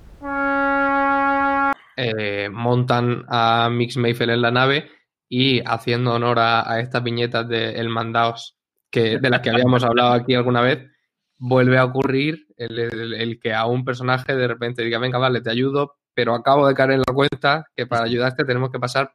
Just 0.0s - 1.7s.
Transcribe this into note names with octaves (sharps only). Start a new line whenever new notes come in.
C#4